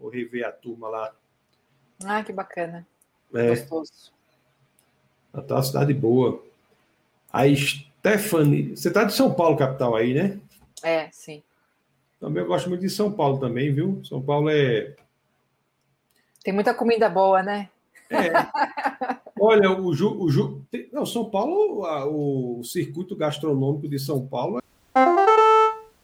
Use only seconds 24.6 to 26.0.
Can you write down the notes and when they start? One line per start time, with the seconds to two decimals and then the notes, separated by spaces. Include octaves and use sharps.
24.96 C4
25.06 F4
25.17 G4
25.27 A4
25.37 A4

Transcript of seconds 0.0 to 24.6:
Vou rever a turma lá. Ah, que bacana. É. Gostoso. Natal é uma cidade boa. A Stephanie. Você está de São Paulo, capital, aí, né? É, sim. Também eu gosto muito de São Paulo também, viu? São Paulo é. Tem muita comida boa, né? É. Olha, o, Ju, o Ju, não, São Paulo, a, o circuito gastronômico de São Paulo